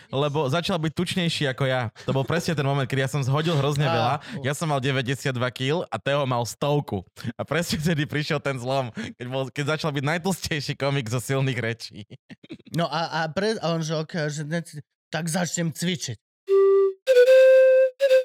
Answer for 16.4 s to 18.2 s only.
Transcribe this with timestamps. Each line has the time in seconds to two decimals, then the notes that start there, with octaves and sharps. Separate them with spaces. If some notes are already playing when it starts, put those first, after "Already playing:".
16.48 G4
17.08 C5
17.14 B4
17.26 C5
18.01 C#5
18.09 C5